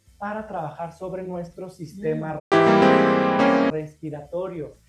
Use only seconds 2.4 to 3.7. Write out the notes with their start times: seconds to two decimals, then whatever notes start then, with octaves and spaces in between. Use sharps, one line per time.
2.52 G#2 E3 E4 G4
2.66 G3 A#3
2.82 G#3 C4
3.39 A#3 C#4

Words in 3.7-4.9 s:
respiratorio.